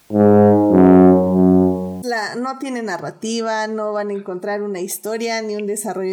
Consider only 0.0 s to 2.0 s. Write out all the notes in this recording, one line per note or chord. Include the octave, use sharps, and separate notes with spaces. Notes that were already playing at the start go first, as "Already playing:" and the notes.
G#2
F#2
F#2